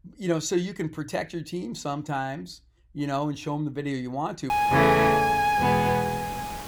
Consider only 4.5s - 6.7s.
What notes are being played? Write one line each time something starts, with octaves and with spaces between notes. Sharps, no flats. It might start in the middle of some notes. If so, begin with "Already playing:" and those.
Already playing: G#5
E2 C#3 E3 A3
E2 B2 G#3 B3